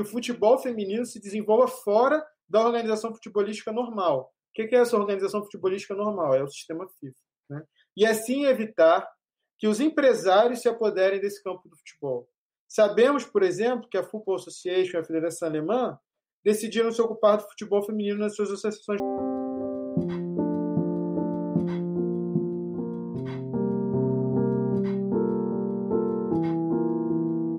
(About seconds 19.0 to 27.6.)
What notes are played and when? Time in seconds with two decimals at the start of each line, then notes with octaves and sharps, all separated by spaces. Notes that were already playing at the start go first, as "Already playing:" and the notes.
Already playing: C4 G4 D5
19.18 C4
19.57 G4 D5
19.97 F3
20.37 A3 D4 A4
20.77 F3
21.16 A3 D4 A4
21.55 F3
21.96 A#3 F4
22.35 F3
22.74 A#3 F4
23.14 C3
23.53 G3 A#3
23.93 C3
24.33 G3 A#3
24.72 G3
25.12 A#3 F4 A4
25.52 G3
25.91 A#3 F4 A4
26.31 E3
26.70 A#3 F4
27.10 E3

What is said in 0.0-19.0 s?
futebol feminino se desenvolva fora da organização futebolística normal. O que é essa organização futebolística normal? É o sistema FIFA. Né? E assim evitar que os empresários se apoderem desse campo do futebol. Sabemos, por exemplo, que a Football Association, a Federação Alemã, decidiram se ocupar do futebol feminino nas suas associações